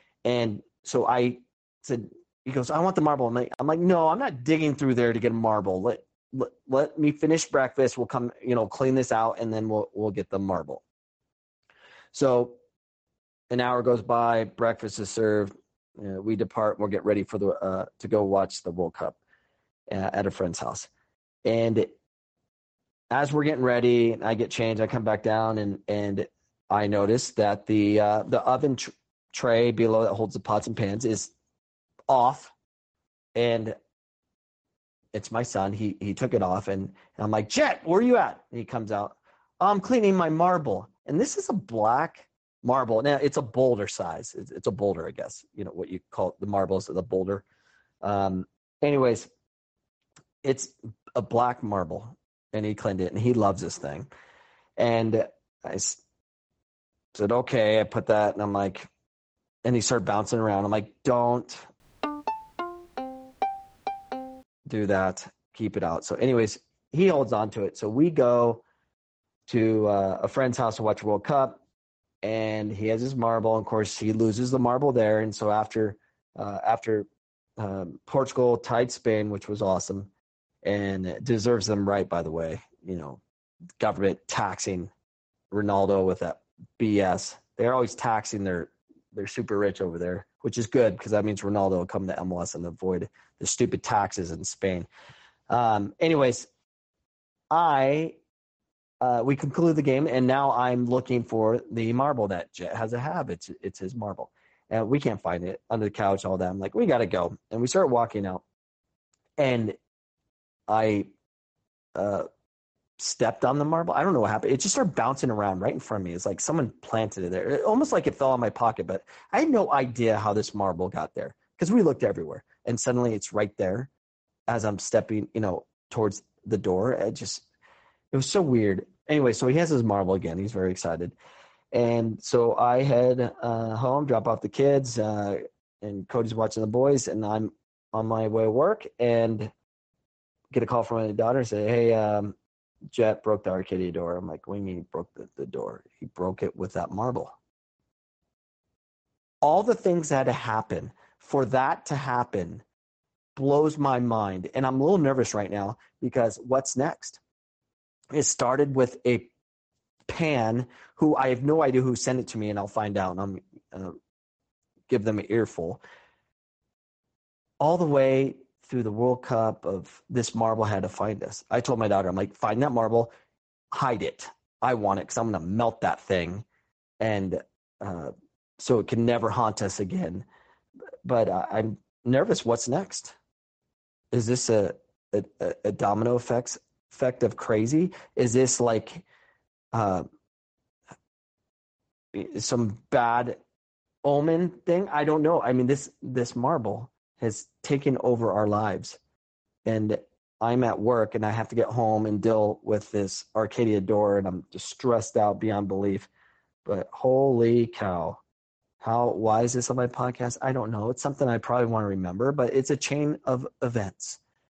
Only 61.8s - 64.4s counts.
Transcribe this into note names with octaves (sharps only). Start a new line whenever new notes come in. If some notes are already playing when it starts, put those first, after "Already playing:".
D4
A5
F4
C4
G5
G5
C4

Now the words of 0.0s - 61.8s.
And so I said, he goes, I want the marble. I'm like, I'm like, no, I'm not digging through there to get a marble. Let, let, let me finish breakfast. We'll come, you know, clean this out and then we'll, we'll get the marble. So an hour goes by, breakfast is served. Uh, we depart. We'll get ready for the uh, to go watch the World Cup uh, at a friend's house. And as we're getting ready, I get changed. I come back down and and I notice that the uh, the oven tr- tray below that holds the pots and pans is off, and it's my son. He he took it off, and, and I'm like, Jet, where are you at? And he comes out. I'm cleaning my marble, and this is a black marble. Now it's a boulder size. It's, it's a boulder, I guess. You know what you call the marbles, of the boulder. Um, anyways, it's a black marble, and he cleaned it, and he loves this thing. And I said, okay. I put that, and I'm like, and he started bouncing around. I'm like, don't